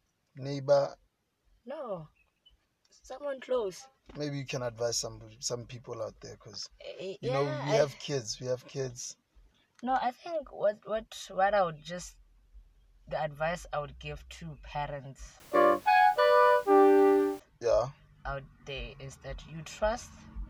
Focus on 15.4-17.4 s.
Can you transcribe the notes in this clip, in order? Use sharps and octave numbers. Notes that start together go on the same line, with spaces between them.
G2 F4 C#5 D5
F#5 G#5
B4 D5
D4 G4